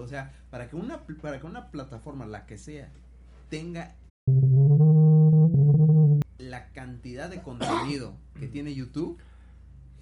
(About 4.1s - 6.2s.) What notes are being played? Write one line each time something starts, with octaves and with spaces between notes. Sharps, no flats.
C3
C3
C#3
D3
D#3
D#3
E3
C#3
D3
D#3
D#3
D3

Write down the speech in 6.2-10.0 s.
la cantidad de contenido que tiene YouTube,